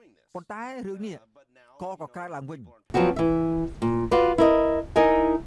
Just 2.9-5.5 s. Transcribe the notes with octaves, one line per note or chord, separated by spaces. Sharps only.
F3 F#3 B3 C4 F#4
E3 E5
A#2
F4 F#4 B4 D5
E4 A#4 D#5
D#4 E4 A#4 D#5 G#5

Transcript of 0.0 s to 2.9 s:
ប៉ុន្តែរឿងនេះក៏ក៏កើតឡើងវិញ